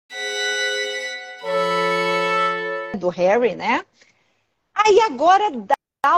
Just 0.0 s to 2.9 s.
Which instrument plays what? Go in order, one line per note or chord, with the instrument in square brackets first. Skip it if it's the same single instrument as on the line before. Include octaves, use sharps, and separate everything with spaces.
[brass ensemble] G#4 C5 [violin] F#5 B6
[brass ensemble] F3 C#5 [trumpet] A4 [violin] B5 C#6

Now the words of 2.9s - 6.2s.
do Harry, né? Aí agora dá